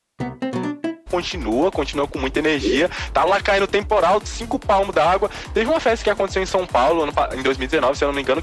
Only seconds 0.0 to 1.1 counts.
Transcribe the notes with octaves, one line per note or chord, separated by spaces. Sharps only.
C2 B3
C4
B2 F#3
D4
E4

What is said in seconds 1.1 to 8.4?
continua, continua com muita energia. Tá lá caindo temporal de cinco palmos d'água. Teve uma festa que aconteceu em São Paulo em 2019, se eu não me engano,